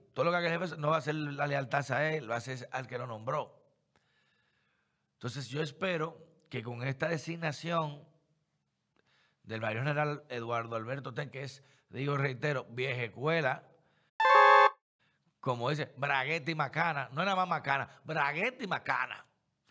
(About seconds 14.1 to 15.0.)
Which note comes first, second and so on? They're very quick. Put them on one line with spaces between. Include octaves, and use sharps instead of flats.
A5 C5 C#5 G#4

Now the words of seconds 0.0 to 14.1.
Todo lo que haga el jefe no va a ser la lealtad a él, lo hace al que lo nombró. Entonces yo espero que con esta designación del mayor general Eduardo Alberto Ten, que es, digo, reitero, vieja escuela,